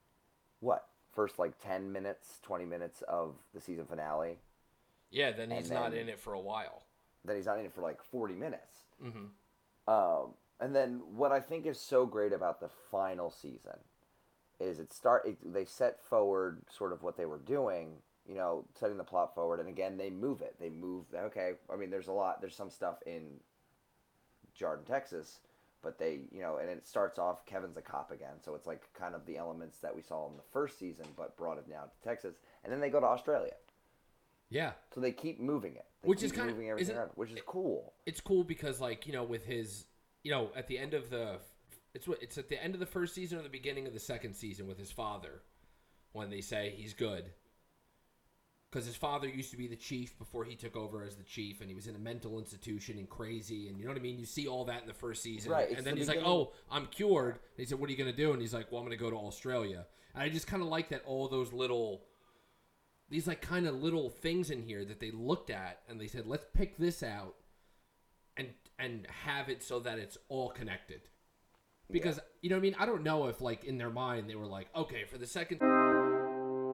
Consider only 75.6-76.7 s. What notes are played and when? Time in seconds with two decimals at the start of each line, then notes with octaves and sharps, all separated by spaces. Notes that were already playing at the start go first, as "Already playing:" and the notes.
Already playing: C3 C4 D#4
76.19 C3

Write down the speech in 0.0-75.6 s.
what first like ten minutes, twenty minutes of the season finale. Yeah, then he's not in it for a while. Then he's not in it for like forty minutes. Mm-hmm. Um, and then what I think is so great about the final season is it start it, they set forward sort of what they were doing you know setting the plot forward and again they move it. They move okay i mean there's a lot there's some stuff in Jarden, Texas, but they, you know, and it starts off Kevin's a cop again, so it's like kind of the elements that we saw in the first season, but brought it now to Texas, and then they go to Australia, Yeah, so they keep moving it, they Which keep is kinda- moving everything around, which is cool. it's cool because like you know with his you know at the end of the it's what it's at the end of the first season or the beginning of the second season with his father when they say he's good. Because his father used to be the chief before he took over as the chief and he was in a mental institution and crazy and you know what i mean? You see all that in the first season. Right, and then the he's like oh i'm cured. And he said what are you going to do? And he's like well i'm going to go to australia. And i just kind of like that all those little these like kind of little things in here that they looked at and they said let's pick this out and and have it so that it's all connected. Because you know what i mean? I don't know if like in their mind they were like okay for the second